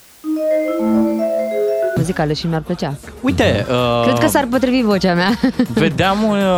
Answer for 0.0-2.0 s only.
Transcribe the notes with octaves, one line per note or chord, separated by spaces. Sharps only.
D#4
D#5
C5
E4
A3
D5
C5
E5
C5
G#4
E5
F#4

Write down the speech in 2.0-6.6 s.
muzicală și mi-ar plăcea. Uite, uh, Cred că s-ar potrivi vocea mea. Vedeam uh,